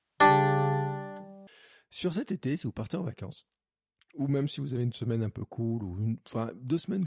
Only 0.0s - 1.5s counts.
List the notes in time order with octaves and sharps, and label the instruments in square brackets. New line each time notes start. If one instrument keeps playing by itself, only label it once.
[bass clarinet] C#3 [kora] G3 [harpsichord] D4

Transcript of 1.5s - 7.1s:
Sur cet été, si vous partez en vacances, ou même si vous avez une semaine un peu cool, ou une, enfin deux semaines